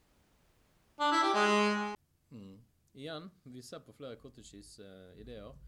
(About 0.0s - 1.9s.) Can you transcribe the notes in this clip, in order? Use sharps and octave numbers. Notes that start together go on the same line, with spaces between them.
D4
E4
G4
G#3